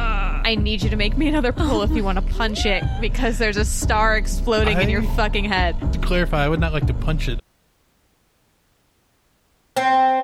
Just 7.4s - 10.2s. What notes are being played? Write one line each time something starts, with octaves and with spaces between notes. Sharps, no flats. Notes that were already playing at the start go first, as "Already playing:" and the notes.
C4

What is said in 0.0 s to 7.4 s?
I need you to make me another pull if you want to punch it because there's a star exploding in your fucking head. To clarify, I would not like to punch it.